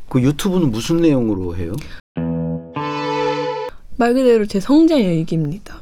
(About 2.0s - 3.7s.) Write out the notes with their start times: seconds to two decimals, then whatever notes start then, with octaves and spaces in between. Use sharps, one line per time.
2.17 E2
2.76 D3 A4 B4